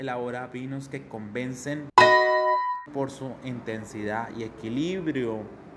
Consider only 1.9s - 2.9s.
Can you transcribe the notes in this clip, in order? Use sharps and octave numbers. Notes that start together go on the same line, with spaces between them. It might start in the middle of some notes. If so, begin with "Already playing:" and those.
F#4 D#5 B5 A#6